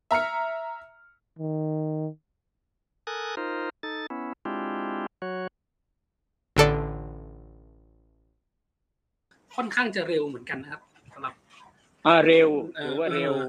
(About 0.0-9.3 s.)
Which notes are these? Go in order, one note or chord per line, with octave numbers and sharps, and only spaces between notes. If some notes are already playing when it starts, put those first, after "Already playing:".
E5 A#5 F6 C#7
D#3
A4 A#4 G#5 D#6 F#6
D#4 F4 A#4 C5
D#4 A4 A6
B3 C#4 E4
G#3 C4 D4 E4 F4 G4
F#3 F#4 C#5
A1 D3 A4 D5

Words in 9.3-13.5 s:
ค่อนข้างจะเร็วเหมือนกันนะครับสำหรับอ่าเร็วเออถือว่าเร็ว